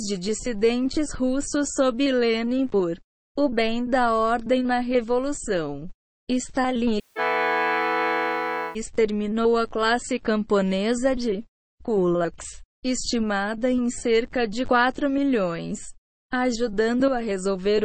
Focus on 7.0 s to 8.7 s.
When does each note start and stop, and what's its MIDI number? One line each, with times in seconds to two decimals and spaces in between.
7.17 8.67 52
7.17 8.67 59
7.17 8.67 64
7.17 8.67 69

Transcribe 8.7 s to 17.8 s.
exterminou a classe camponesa de kulaks, estimada em cerca de 4 milhões, ajudando a resolver